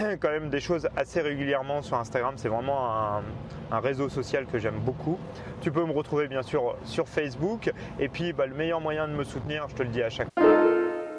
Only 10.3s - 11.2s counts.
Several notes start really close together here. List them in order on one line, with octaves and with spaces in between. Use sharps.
F4 D#4 A4